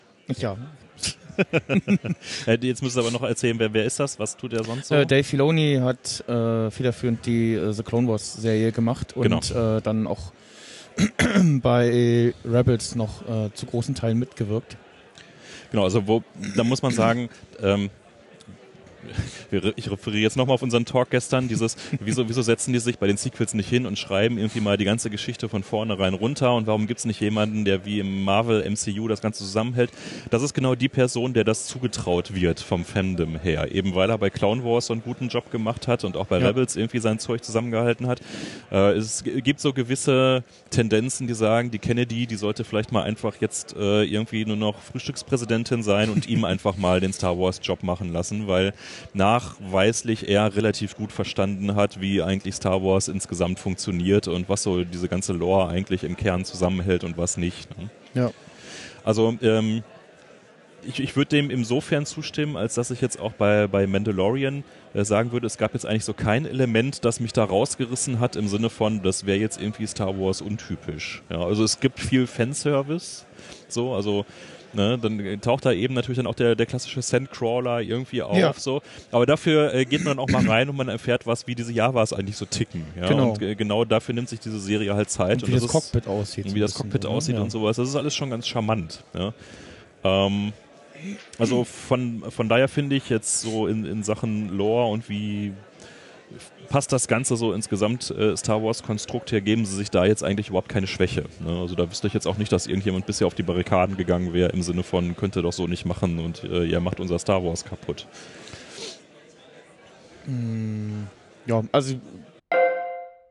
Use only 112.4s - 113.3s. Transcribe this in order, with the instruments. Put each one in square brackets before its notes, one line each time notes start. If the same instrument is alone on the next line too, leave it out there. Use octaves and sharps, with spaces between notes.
[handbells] C5 F5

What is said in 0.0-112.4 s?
Ich ja. Äh, jetzt müsstest du aber noch erzählen, wer, wer ist das? Was tut er sonst so? Äh, Dave Filoni hat äh, federführend die äh, The Clone Wars Serie gemacht und genau. äh, dann auch bei Rebels noch äh, zu großen Teilen mitgewirkt. Genau, also wo, da muss man sagen, ähm, ich referiere jetzt nochmal auf unseren Talk gestern, dieses, wieso, wieso setzen die sich bei den Sequels nicht hin und schreiben irgendwie mal die ganze Geschichte von vornherein runter und warum gibt es nicht jemanden, der wie im Marvel MCU das Ganze zusammenhält? Das ist genau die Person, der das zugetraut wird vom Fandom her, eben weil er bei Clown Wars so einen guten Job gemacht hat und auch bei ja. Rebels irgendwie sein Zeug zusammengehalten hat. Äh, es gibt so gewisse Tendenzen, die sagen, die Kennedy, die sollte vielleicht mal einfach jetzt äh, irgendwie nur noch Frühstückspräsidentin sein und ihm einfach mal den Star Wars Job machen lassen, weil nachweislich er relativ gut verstanden hat, wie eigentlich Star Wars insgesamt funktioniert und was so diese ganze Lore eigentlich im Kern zusammenhält und was nicht. Ne? Ja. Also ähm, ich, ich würde dem insofern zustimmen, als dass ich jetzt auch bei, bei Mandalorian äh, sagen würde, es gab jetzt eigentlich so kein Element, das mich da rausgerissen hat im Sinne von, das wäre jetzt irgendwie Star Wars untypisch. Ja, also es gibt viel Fanservice, so, also Ne, dann taucht da eben natürlich dann auch der, der klassische Sandcrawler irgendwie auf. Ja. So. Aber dafür äh, geht man auch mal rein und man erfährt was, wie diese Javas eigentlich so ticken. Ja? Genau. Und äh, genau dafür nimmt sich diese Serie halt Zeit. Und wie und das, das Cockpit aussieht. Und wie das Cockpit oder? aussieht ja. und sowas. Das ist alles schon ganz charmant. Ja? Ähm, also von, von daher finde ich jetzt so in, in Sachen Lore und wie passt das Ganze so insgesamt äh, Star Wars Konstrukt her, geben sie sich da jetzt eigentlich überhaupt keine Schwäche. Ne? Also da wüsste ich jetzt auch nicht, dass irgendjemand bisher auf die Barrikaden gegangen wäre im Sinne von, könnte doch so nicht machen und äh, ihr macht unser Star Wars kaputt. Mm, ja, also